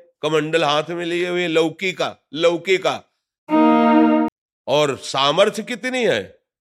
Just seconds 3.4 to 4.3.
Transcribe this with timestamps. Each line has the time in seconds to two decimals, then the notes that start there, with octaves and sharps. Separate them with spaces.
3.51 A#3 D#4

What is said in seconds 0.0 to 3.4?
कमंडल हाथ में लिए हुए लौकी का लौकी का,